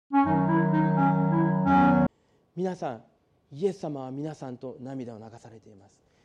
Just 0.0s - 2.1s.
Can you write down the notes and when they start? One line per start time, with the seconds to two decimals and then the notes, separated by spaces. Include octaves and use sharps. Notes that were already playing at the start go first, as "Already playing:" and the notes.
0.12 C#4
0.24 F#2 D#3 F#3 D#4
0.48 E4
0.72 D#4
0.95 C#4
1.31 E4
1.66 E2 D#3 F#3 C#4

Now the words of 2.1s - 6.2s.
皆さんイエス様は皆さんと涙を流されています。